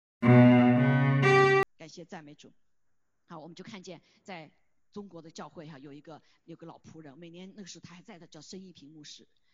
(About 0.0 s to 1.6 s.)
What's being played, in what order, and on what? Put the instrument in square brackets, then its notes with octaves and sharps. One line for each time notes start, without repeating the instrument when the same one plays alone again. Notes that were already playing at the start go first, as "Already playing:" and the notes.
[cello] B2
C#3
G4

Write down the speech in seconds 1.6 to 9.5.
感谢赞美主。好，我们就看见在中国的教会哈，有一个有个老仆人，每年那个时候他还在的，叫申一平牧师。